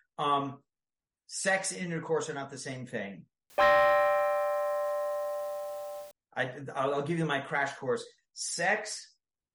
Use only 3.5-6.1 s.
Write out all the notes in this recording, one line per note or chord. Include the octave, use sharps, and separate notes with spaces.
D5 G5 C6 E6 G#6 A#6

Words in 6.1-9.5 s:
I, I'll, I'll give you my crash course. Sex,